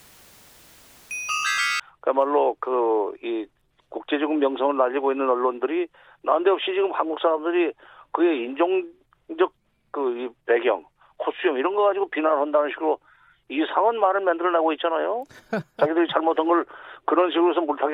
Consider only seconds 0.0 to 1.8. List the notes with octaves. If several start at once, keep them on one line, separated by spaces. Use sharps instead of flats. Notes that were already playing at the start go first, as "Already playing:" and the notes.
D#7
D6 D#6 E7 F7
D#6 E6 G6 G#6 B6 C7
D6 F6 B6 C#7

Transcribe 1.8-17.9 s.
그야말로 그이 국제적인 명성을 날리고 있는 언론들이 난데없이 지금 한국 사람들이 그의 인종적 그 배경, 코스튬 이런 거 가지고 비난을 한다는 식으로 이상한 말을 만들어내고 있잖아요. 자기들이 잘못한 걸 그런 식으로 해서 물타기